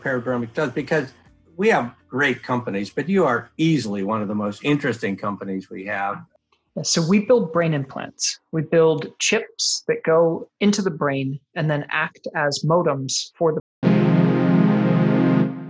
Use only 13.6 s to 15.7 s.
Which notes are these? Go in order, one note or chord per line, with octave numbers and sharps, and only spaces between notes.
C3 D#3 F3 G#3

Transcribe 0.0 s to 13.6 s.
Paradromics does? Because we have great companies, but you are easily one of the most interesting companies we have. So we build brain implants. We build chips that go into the brain and then act as modems for the